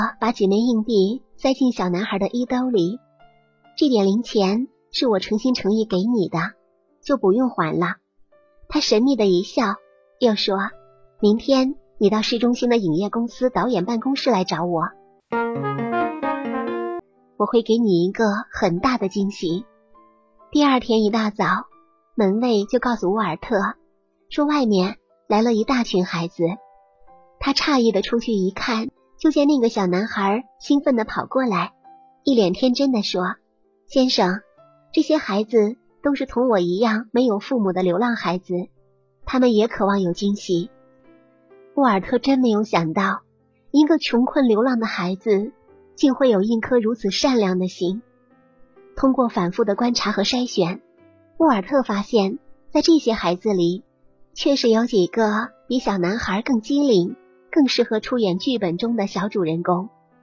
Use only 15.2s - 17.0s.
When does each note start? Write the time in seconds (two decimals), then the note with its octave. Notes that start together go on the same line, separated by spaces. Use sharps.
15.32 A#3 A#4
15.55 C#3
15.63 G#4
15.78 A#3
15.92 F4
16.01 D#4
16.23 C#4 D#4
16.45 A#3
16.53 C4
16.67 F4